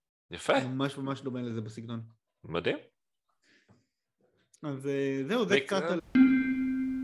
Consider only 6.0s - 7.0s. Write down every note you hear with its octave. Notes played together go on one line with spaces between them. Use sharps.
C4